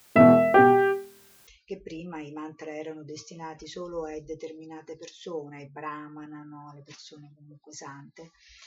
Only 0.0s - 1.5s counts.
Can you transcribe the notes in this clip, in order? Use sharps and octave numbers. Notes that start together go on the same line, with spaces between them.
E1 E2 B2 E5
B2 G4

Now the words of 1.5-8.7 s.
che prima i mantra erano destinati solo a determinate persone, ai brahmana, no? alle persone comunque sante,